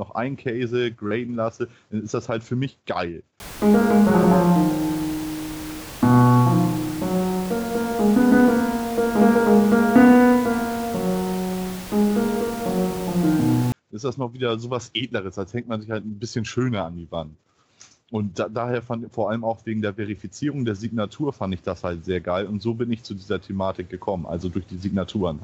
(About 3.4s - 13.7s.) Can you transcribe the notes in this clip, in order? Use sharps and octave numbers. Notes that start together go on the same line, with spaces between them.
G#3
A#3
G#3
F#3
F3
F#3
F3
D#3
B2
F3
D#3
F#3
A#3
A#3
G#3
B3
B3
A#3
A#3
G#3
A#3
A#3
G#3
A#3
B3
A#3
F#3
G#3
A#3
A#3
F#3
F#3
F3
D#3
B2